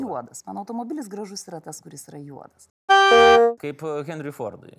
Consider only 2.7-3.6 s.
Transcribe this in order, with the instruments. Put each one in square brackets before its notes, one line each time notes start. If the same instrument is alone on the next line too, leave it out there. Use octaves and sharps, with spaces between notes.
[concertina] G4 G5
[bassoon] A#3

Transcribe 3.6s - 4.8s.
Kaip e, Henry Fordui.